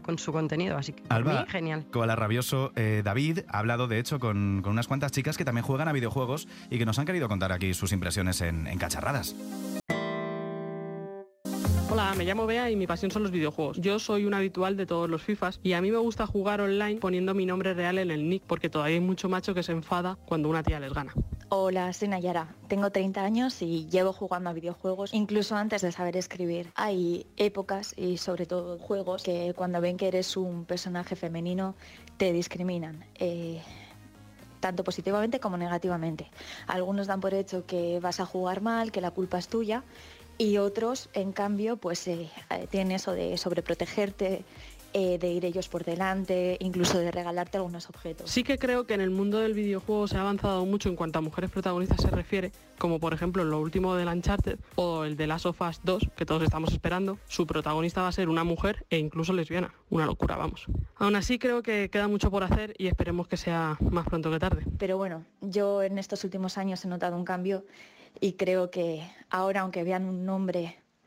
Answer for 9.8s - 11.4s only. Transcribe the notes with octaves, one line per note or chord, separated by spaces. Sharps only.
E3 G3 A3 A#3 E5 C6